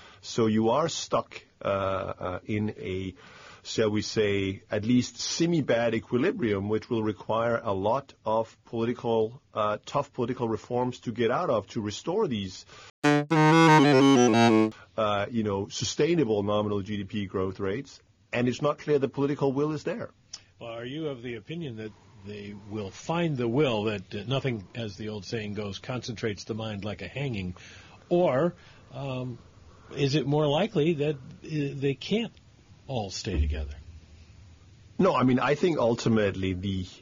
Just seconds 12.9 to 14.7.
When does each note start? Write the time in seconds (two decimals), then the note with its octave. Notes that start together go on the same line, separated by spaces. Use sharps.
13.04 D3
13.31 E3
13.35 D#3
13.52 E3
13.68 D#3
13.79 C#3
13.84 D3
13.93 C3
14.01 C#3
14.16 B2
14.28 A2
14.33 A#2
14.49 A2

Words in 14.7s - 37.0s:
uh, you know, sustainable nominal GDP growth rates, and it's not clear the political will is there. Well, are you of the opinion that they will find the will that uh, nothing, as the old saying goes, concentrates the mind like a hanging, or um, is it more likely that uh, they can't all stay together? No, I mean, I think ultimately the